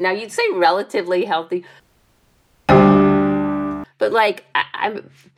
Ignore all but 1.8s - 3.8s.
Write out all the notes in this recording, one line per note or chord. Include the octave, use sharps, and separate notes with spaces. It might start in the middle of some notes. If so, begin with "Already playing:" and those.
D2 G3 D4 G4 C5 G5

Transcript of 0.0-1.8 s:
Now you'd say relatively healthy,